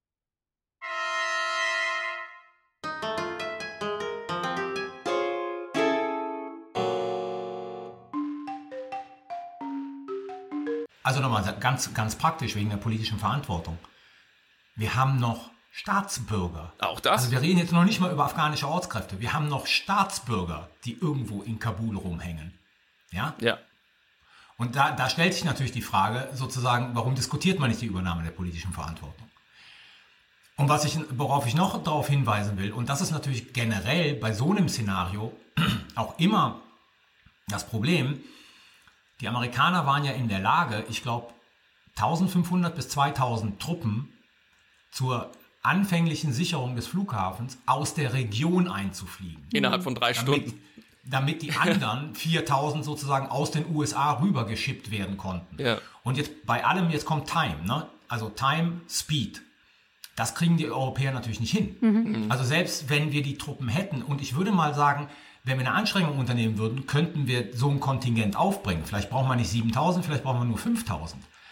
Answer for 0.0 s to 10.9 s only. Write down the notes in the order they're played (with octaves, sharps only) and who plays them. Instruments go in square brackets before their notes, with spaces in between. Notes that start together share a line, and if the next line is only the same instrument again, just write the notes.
[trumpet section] F4 D#5 E5 A#5 C6
[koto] D#4
A3
F4
E5
G#5
G#3
A#4
F3
C4
G4
G#5
[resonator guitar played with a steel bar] F4 G#4 C5 C#5
C#4 E4 G#4 A4
[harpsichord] A#2 D3 F#3
[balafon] D4
G5
C5
G5
F5
C#4
G4
F#5
D4
A#4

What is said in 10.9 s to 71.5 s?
Also nochmal ganz, ganz praktisch wegen der politischen Verantwortung. Wir haben noch Staatsbürger. Auch das? Also wir reden jetzt noch nicht mal über afghanische Ortskräfte. Wir haben noch Staatsbürger, die irgendwo in Kabul rumhängen. Ja? Ja. Und da, da stellt sich natürlich die Frage, sozusagen, warum diskutiert man nicht die Übernahme der politischen Verantwortung? Und was ich, worauf ich noch darauf hinweisen will, und das ist natürlich generell bei so einem Szenario auch immer das Problem, die Amerikaner waren ja in der Lage, ich glaube, 1500 bis 2000 Truppen zur anfänglichen Sicherung des Flughafens aus der Region einzufliegen. Innerhalb von drei damit, Stunden. Damit die anderen 4000 sozusagen aus den USA rübergeschippt werden konnten. Ja. Und jetzt bei allem, jetzt kommt Time, ne? Also Time, Speed. Das kriegen die Europäer natürlich nicht hin. Mhm. Also selbst wenn wir die Truppen hätten, und ich würde mal sagen, wenn wir eine Anstrengung unternehmen würden, könnten wir so ein Kontingent aufbringen. Vielleicht brauchen wir nicht 7000, vielleicht brauchen wir nur 5000.